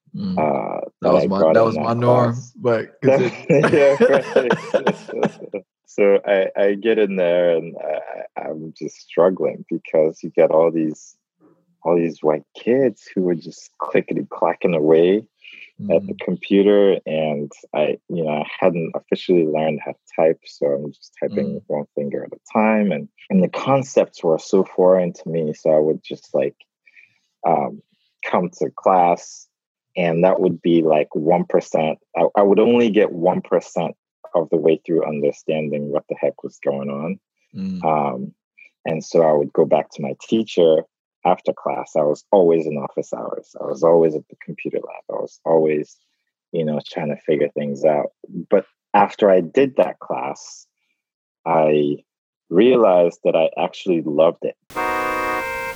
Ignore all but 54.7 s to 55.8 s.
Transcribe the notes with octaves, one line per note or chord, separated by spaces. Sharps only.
B3 D#4 F#4 A#4 C5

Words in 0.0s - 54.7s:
Mm. Uh, that, that, was my that was my norm, but so I, I get in there and I, I'm just struggling because you get all these all these white kids who are just clickety clacking away mm. at the mm. computer and I you know I hadn't officially learned how to type so I'm just typing mm. with one finger at a time and and the concepts were so foreign to me so I would just like um, come to class, and that would be like 1%. I, I would only get 1% of the way through understanding what the heck was going on. Mm. Um, and so I would go back to my teacher after class, I was always in office hours. I was always at the computer lab. I was always, you know, trying to figure things out. But after I did that class, I realized that I actually loved it.